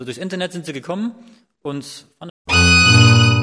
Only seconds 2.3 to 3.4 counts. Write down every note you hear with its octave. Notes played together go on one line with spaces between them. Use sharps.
F2 D#6 F#6
G2 A#2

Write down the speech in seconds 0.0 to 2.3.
durchs Internet sind sie gekommen und waren